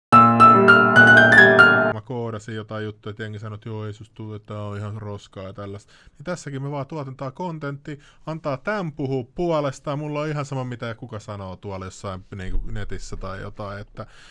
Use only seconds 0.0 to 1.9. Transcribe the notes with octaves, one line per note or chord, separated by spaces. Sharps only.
A#2 E6
E6
G3
F6
A#2 F#6
F#6
G6
A6
G3 G#6
F6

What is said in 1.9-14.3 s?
mä koodasin jotain juttuja, että jengi sanoo, että joo, ei susta että tää on ihan roskaa ja tällaista. Niin tässäkin me vaan tuotetaan kontenttia, antaa tämän puhua puolestaan, mulla on ihan sama, mitä kuka sanoo tuolla jossain niin kuin netissä tai jotain, että